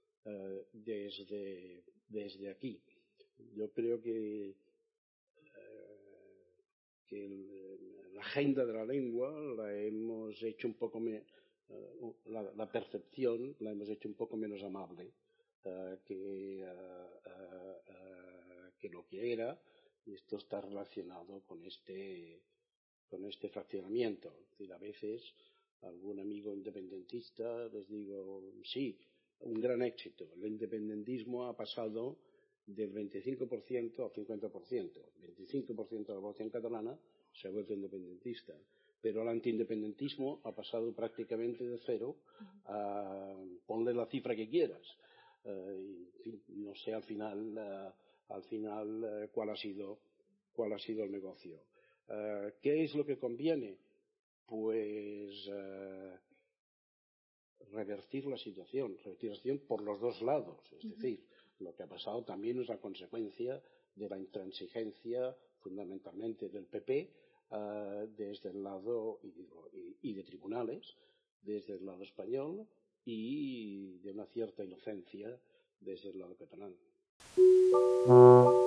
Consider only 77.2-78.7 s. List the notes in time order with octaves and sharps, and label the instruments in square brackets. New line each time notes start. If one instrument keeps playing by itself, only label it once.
[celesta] F#4
B4 D5 A5 D6
[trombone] B2 [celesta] F#4
[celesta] B4 D5 A5 D6